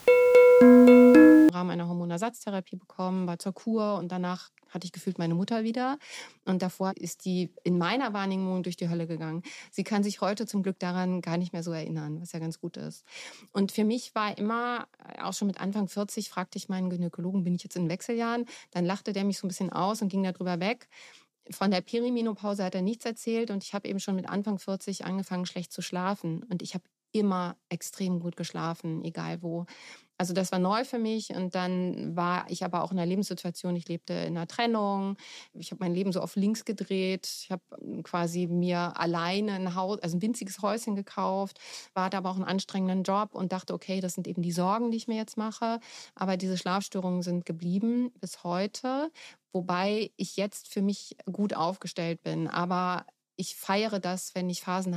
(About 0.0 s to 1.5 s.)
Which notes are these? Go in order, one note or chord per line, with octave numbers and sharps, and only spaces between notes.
B4
B4
B3
B4
D#4